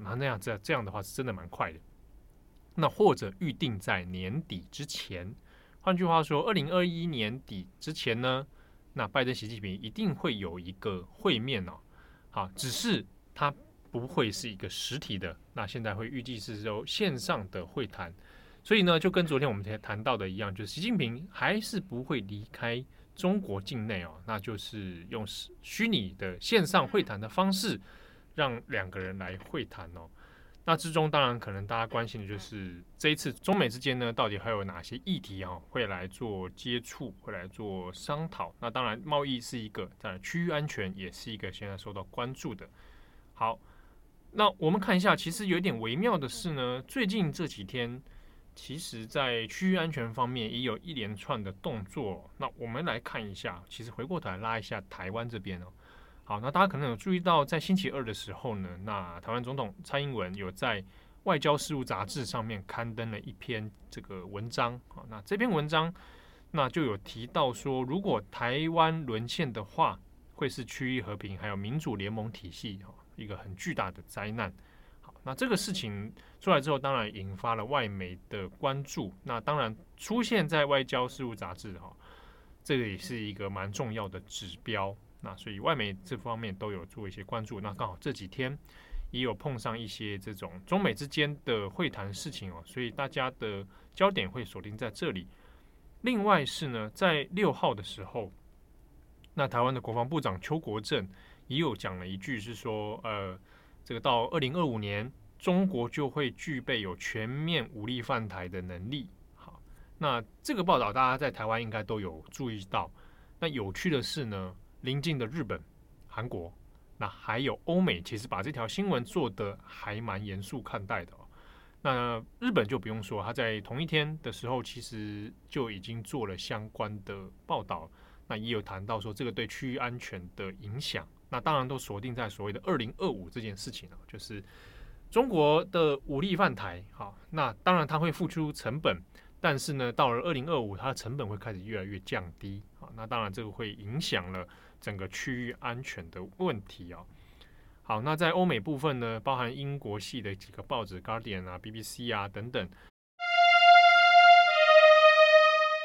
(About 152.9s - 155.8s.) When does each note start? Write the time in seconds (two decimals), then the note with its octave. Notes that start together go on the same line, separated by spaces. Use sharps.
153.18 F5
154.46 D#5